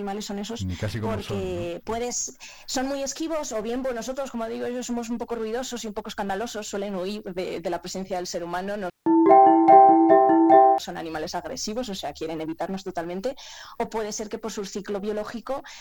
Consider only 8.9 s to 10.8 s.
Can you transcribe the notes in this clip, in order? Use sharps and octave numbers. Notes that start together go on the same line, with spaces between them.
E4
G4 E5 G5
E4
G4 E5 G5
E4
G4 E5 G5
E4
G4 E5 G5